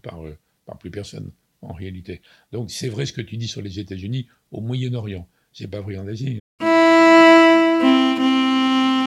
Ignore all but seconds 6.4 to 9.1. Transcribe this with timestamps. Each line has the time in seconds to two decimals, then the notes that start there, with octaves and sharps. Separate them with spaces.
6.63 E4
7.82 C4
8.21 C4